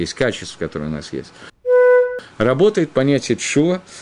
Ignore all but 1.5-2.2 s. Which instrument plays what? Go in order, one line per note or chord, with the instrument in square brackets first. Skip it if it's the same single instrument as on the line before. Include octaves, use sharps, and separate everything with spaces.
[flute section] B4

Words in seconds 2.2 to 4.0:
работает понятие чува,